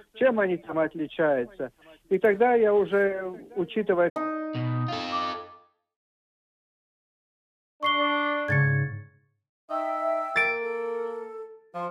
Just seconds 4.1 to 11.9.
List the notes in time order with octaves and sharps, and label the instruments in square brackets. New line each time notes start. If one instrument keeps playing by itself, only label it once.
[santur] D#4
[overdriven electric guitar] B2
F4 A4
[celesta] D6
[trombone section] D4 [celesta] C#6 C7 G7
[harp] G#2 C#3 C#6 [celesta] G#6 A6 C#7
[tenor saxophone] D#4 [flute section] E5 G5 E6
[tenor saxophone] A#3 [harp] A6 D7
[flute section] A4
[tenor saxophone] F3 [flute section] F4 C6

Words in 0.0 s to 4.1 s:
чем они там отличаются– и тогда я уже, учитывая